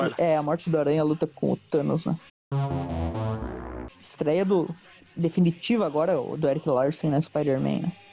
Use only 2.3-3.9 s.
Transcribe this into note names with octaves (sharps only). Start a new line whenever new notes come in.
C#3
F2
E2
A2
B1